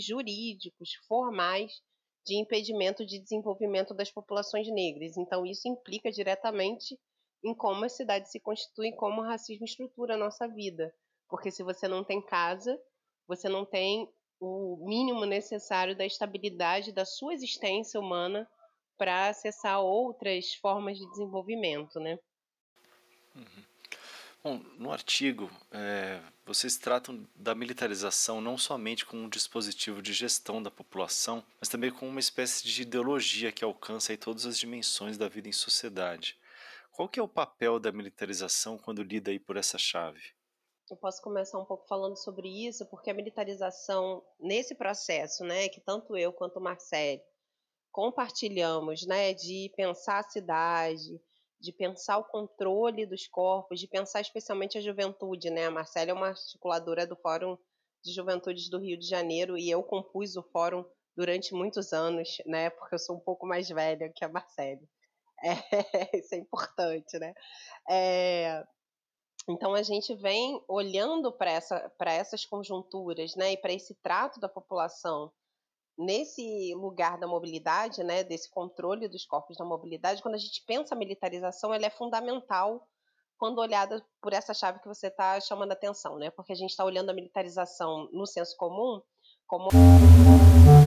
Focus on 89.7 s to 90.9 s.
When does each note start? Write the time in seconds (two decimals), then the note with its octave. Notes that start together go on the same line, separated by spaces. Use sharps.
89.72 F2
89.99 E2
90.17 E2
90.25 F2
90.38 E2
90.52 E2
90.65 D3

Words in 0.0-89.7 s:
jurídicos, formais, de impedimento de desenvolvimento das populações negras. Então, isso implica diretamente em como a cidade se constitui, como o racismo estrutura a nossa vida. Porque se você não tem casa, você não tem o mínimo necessário da estabilidade da sua existência humana para acessar outras formas de desenvolvimento, né? Uhum. Bom, no artigo, é, vocês tratam da militarização não somente como um dispositivo de gestão da população, mas também como uma espécie de ideologia que alcança todas as dimensões da vida em sociedade. Qual que é o papel da militarização quando lida aí por essa chave? Eu posso começar um pouco falando sobre isso, porque a militarização, nesse processo, né, que tanto eu quanto o Marcelo compartilhamos, né, de pensar a cidade, de pensar o controle dos corpos, de pensar especialmente a juventude, né? A Marcela é uma articuladora do Fórum de Juventudes do Rio de Janeiro e eu compus o fórum durante muitos anos, né? Porque eu sou um pouco mais velha que a Marcela. É, isso é importante, né? É, então a gente vem olhando para essa, essas conjunturas, né? E para esse trato da população nesse lugar da mobilidade, né, desse controle dos corpos da mobilidade, quando a gente pensa a militarização, ela é fundamental quando olhada por essa chave que você está chamando a atenção, né? Porque a gente está olhando a militarização no senso comum como